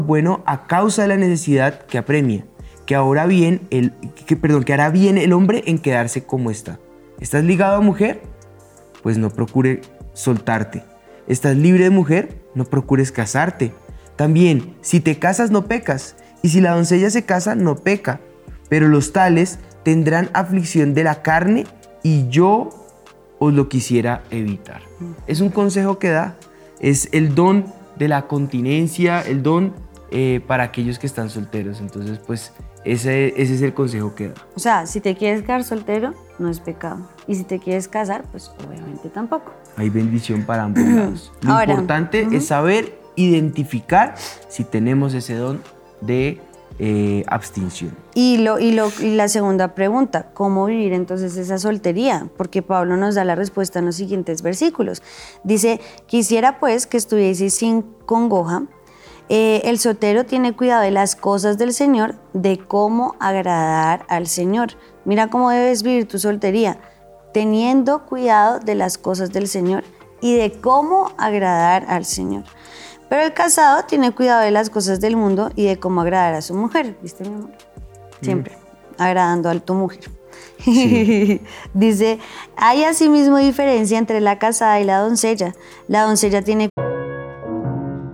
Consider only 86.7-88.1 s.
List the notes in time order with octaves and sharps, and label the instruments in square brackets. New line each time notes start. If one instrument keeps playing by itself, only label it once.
[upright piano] C#2 B4 C#5
A2 A#3 C#5
C#2 F#2